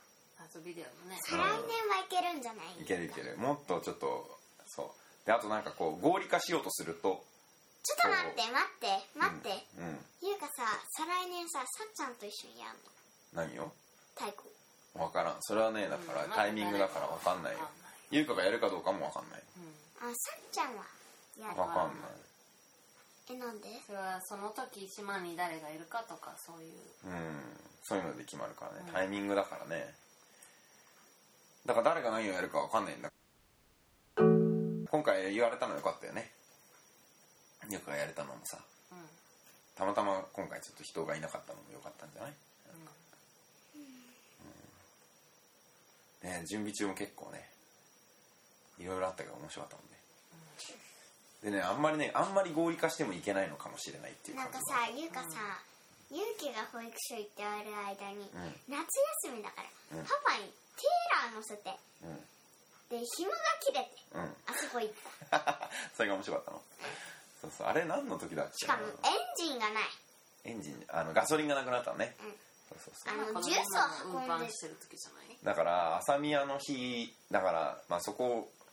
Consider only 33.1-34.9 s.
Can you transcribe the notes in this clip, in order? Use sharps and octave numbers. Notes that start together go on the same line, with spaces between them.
E3 A3 F#4 A4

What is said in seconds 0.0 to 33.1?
あとビデオもね。再来年はいけるんじゃない？いけるいける。もっとちょっとそう。であとなんかこう合理化しようとするとちょっと待って待って待って、うん、うん、ゆうかさ再来年ささっちゃんと一緒にやんの？何を？太鼓。分からん。それはねだからうんタイミングだから分かんないよ優香がやるかどうかも分かんない。うん。あさっちゃんはやる。分かんない。えなんで？それはその時島に誰がいるかとかそういう。うん。そういうので決まるからね。うん。タイミングだからね。だから誰が何をやるか分かんないんだ。